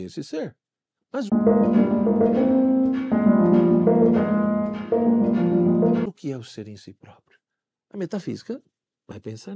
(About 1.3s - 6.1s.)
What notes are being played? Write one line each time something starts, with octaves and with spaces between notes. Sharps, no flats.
G#3
A#3
G3
G3
G#3
A#3
A#3
C4
G#3
G3
F3
G3
G#3
A#3
A#3
G#3
A#3
G#3
G3
F3
G3
G#3
A#3